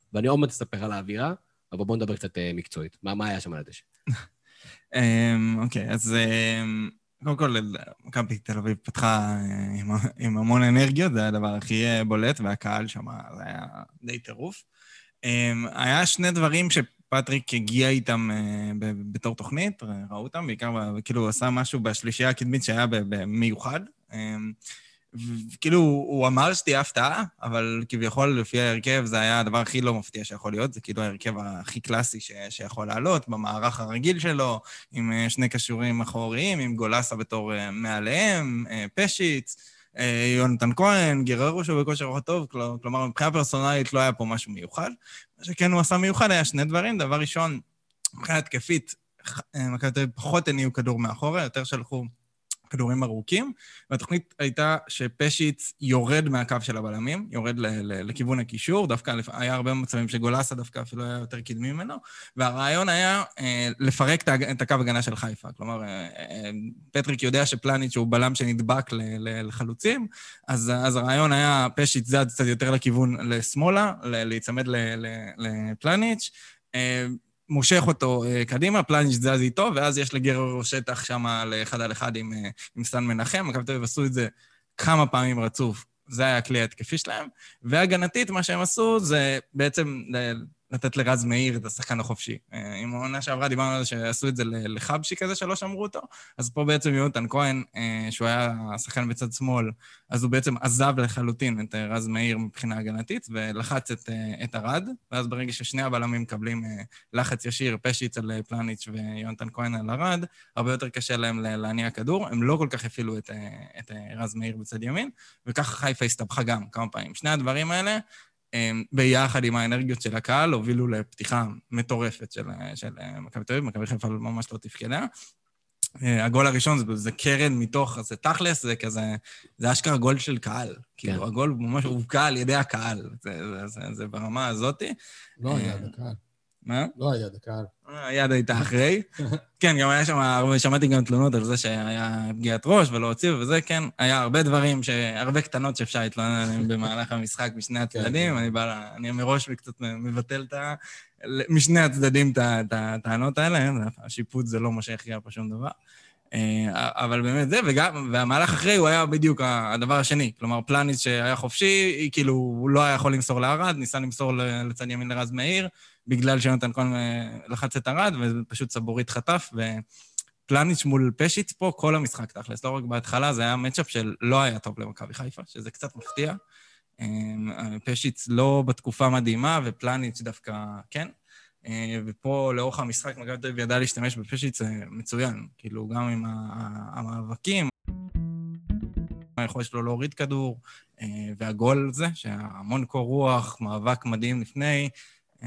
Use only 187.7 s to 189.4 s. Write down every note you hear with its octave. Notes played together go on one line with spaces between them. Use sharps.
F#3
E3
G#3
F#3
E3
E3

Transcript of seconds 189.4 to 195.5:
היכולת שלו להוריד כדור, והגול הזה, המון קור רוח, מאבק מדהים לפני,